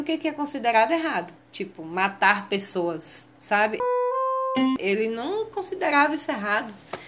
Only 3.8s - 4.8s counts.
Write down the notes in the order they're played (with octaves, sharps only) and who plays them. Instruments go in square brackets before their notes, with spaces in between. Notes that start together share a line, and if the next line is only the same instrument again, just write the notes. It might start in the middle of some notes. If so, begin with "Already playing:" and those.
Already playing: [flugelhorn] B4
C5
[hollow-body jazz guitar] C4